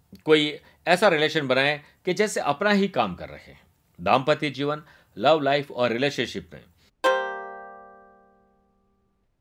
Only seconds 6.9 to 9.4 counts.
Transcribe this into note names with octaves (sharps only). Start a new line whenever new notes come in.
G3 A#3 G4 C5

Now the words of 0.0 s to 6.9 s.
कोई ऐसा रिलेशन बनाएँ कि जैसे अपना ही काम कर रहे हैं। दाम्पत्य जीवन, लव लाइफ और रिलेशनशिप में